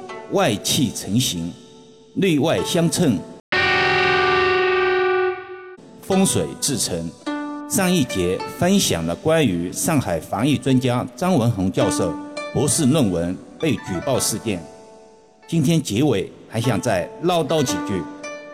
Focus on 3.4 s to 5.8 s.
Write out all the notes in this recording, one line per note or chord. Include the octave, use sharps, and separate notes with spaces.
F#4 G4